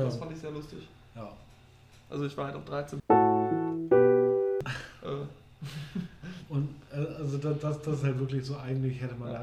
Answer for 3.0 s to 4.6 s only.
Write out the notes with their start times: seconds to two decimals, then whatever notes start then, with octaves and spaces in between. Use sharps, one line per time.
3.09 A2 F#4 A4
3.51 E3
3.91 B2 G4 B4